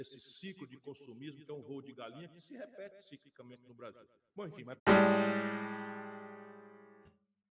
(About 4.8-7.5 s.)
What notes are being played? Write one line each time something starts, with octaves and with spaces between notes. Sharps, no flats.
A2 G3 G#3